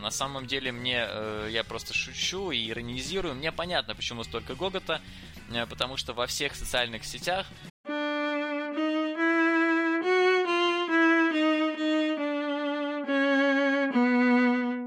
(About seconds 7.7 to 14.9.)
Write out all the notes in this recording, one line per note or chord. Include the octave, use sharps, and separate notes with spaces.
D4
D#4
E4
F#4
F4
E4
D#4
D#4
D4
C#4
B3